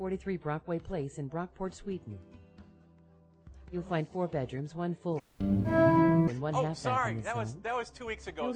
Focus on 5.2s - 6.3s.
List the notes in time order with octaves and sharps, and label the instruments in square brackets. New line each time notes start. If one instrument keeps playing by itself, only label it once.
[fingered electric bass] G2
G#2
A#2
[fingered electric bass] C3 [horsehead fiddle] E4
[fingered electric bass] C#3
E3
F3
E3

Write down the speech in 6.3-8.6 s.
and one Oh, half bath sorry. in this That was home. that was two weeks ago's